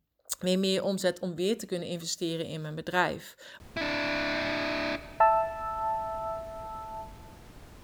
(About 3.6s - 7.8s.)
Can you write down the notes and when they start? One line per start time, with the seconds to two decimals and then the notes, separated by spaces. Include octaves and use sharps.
3.77 D4 E4
5.20 E5 A5 E6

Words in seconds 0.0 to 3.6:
weer meer omzet om weer te kunnen investeren in mijn bedrijf.